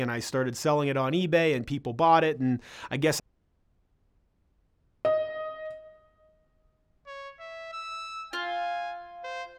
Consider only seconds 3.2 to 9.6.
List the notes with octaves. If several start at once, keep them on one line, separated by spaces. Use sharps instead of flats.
D#5
C#5
E5
E6
F4 G#5
C5